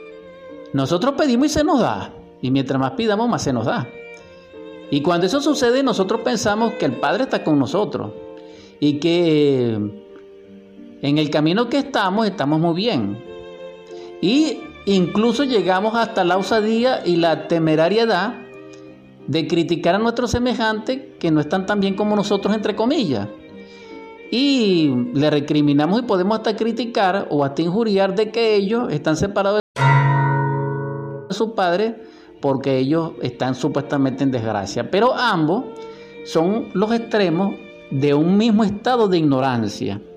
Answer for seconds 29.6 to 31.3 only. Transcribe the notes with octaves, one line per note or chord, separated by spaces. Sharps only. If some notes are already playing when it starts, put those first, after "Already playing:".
A2 C#3 B4 A#5